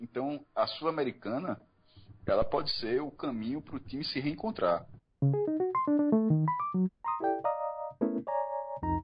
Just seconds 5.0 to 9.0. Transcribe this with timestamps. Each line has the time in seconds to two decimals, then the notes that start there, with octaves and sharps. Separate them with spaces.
5.22 C#3
5.34 G#4
5.48 D#4
5.60 F#4
5.75 C6
5.88 D4
5.99 D4
6.12 A3
6.30 D#3
6.48 B5
6.60 D6
6.74 F#3
7.04 A#5 C6 D#6
7.20 E4 G4 A4 D5 G5
7.44 D5 D#5 F5 A#5 D#6
8.01 A3 B3 C#4 E4 A#4
8.27 C#5 D5 G#5 A#5
8.82 C2 F2 D#4 A#5